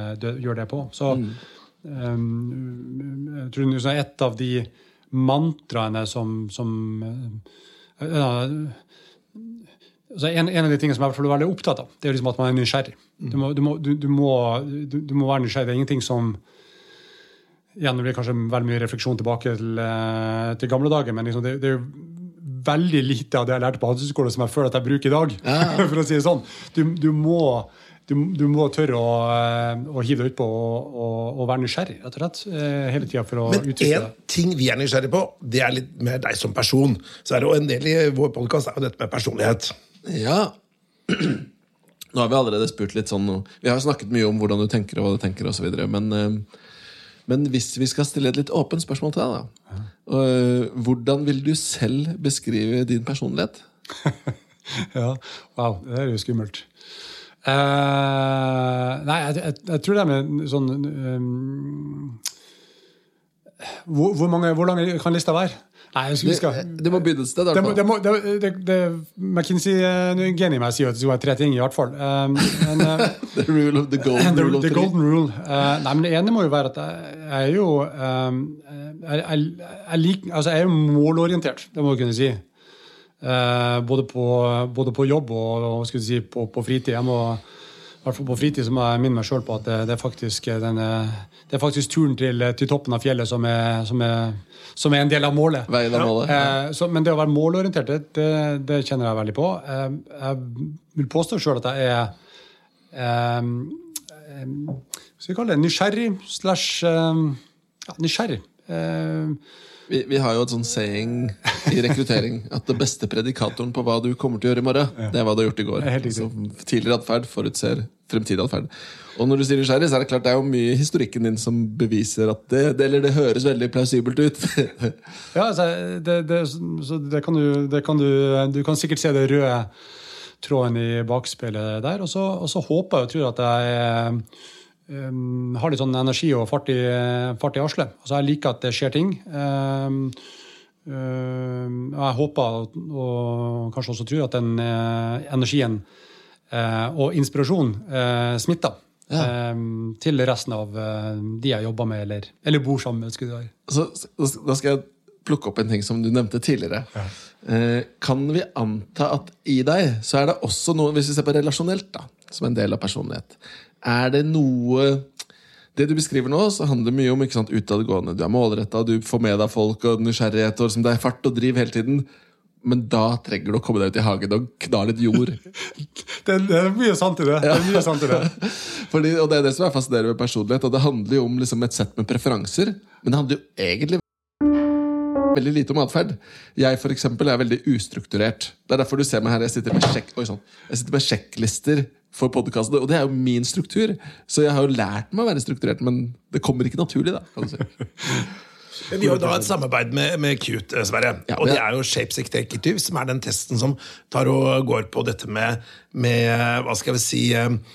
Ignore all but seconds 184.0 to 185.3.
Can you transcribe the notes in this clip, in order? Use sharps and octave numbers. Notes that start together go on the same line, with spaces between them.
D4
C#4